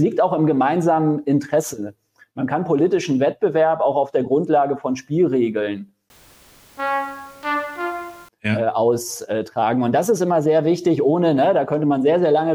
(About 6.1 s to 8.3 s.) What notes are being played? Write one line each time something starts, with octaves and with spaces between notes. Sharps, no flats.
C#4
D4
F4